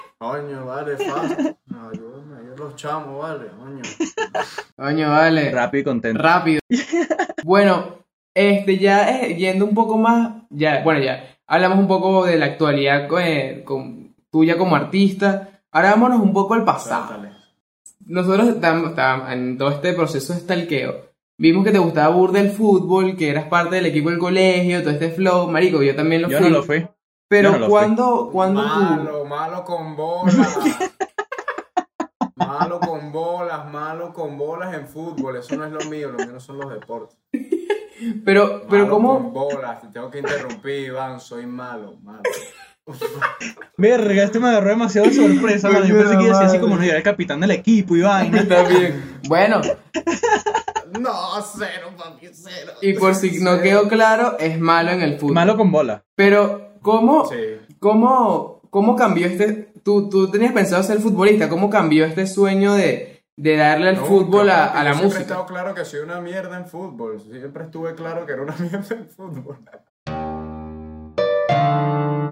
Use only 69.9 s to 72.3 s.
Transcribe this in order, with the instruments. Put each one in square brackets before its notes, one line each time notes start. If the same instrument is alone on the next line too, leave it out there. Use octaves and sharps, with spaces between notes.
[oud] D#2
[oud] B4 [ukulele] D5
[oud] D3 D#3 F3 [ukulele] F5